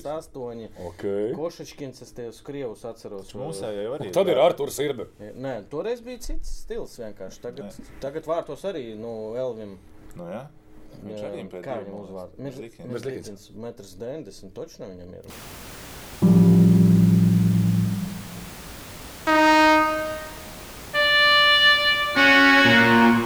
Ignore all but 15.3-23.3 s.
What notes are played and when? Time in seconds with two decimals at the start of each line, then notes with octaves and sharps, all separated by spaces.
16.22 A1 F3 G3
19.28 D#4
20.95 D5
22.16 C#4 F#4
22.65 A#2